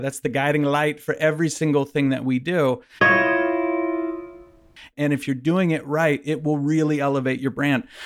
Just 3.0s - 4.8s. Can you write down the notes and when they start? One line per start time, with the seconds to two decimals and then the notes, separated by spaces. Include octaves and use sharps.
3.01 E4 F4 C#5 D#5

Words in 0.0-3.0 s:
That's the guiding light for every single thing that we do.